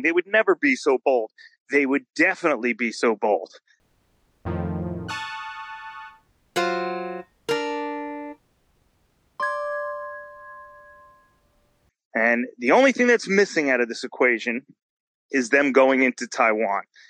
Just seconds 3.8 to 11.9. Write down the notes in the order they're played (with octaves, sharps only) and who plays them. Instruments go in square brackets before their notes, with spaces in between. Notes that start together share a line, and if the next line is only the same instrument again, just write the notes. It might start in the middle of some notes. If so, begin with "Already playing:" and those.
[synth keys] F2 A2 D#3 F3
A5 C#6 D#6 F6 F#6
[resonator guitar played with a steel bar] F#3 F4 C5
D4 A#4
[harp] D5 [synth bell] C6 G#6